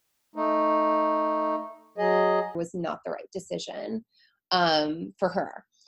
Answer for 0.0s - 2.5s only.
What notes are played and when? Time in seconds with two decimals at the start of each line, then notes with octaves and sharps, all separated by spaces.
0.36 A3 D#4
1.98 F#3 G#4 D#5